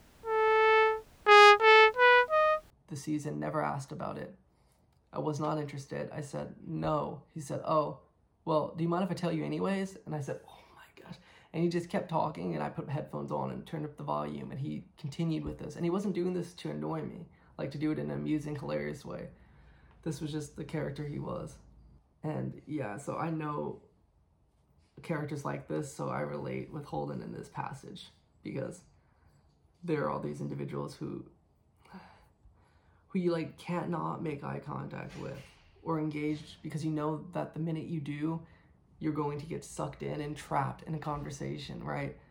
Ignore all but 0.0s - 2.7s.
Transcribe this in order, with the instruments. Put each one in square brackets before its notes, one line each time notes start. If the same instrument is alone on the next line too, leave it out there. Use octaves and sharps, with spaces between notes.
[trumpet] A4
G#4
A4
B4
D#5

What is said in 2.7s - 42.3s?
the season, never asked about it. I was not interested. I said, no. He said, oh, well, do you mind if I tell you anyways? And I said, oh my gosh. And he just kept talking, and I put headphones on and turned up the volume, and he continued with this. And he wasn't doing this to annoy me, like to do it in an amusing, hilarious way. This was just the character he was. And yeah, so I know characters like this, so I relate with Holden in this passage because there are all these individuals who who you like can't not make eye contact with or engage because you know that the minute you do you're going to get sucked in and trapped in a conversation right?